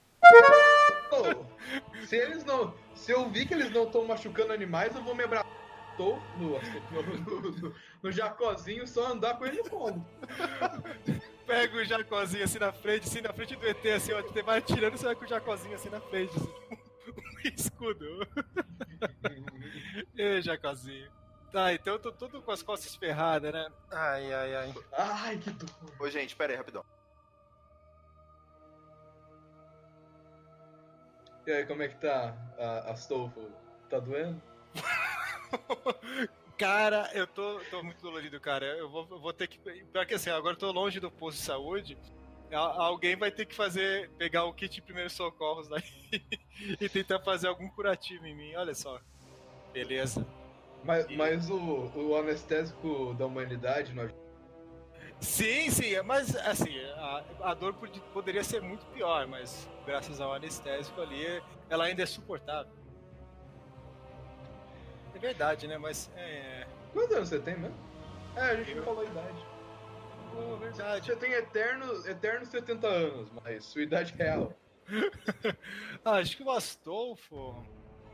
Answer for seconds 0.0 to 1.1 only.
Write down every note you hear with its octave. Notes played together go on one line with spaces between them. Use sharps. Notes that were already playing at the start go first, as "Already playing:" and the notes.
F5
A#4
C#5
D5